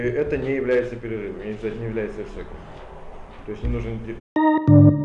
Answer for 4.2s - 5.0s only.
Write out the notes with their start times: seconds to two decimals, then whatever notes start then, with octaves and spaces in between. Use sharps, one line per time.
4.36 D#4 A#5
4.68 G#2 D3 D4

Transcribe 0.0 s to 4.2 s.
это не является перерывом, не является всяким. То есть не нужно,